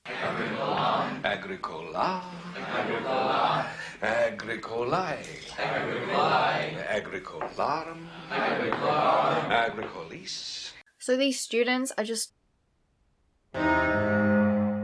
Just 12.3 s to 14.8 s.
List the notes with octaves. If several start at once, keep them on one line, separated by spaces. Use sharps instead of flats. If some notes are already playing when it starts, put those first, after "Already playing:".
E2 C3 D#4
G#2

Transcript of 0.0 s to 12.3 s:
Agricola. Agricola. Agricola. Agricolae. Agricolae. Agricolarum. Agricolis. So these students are just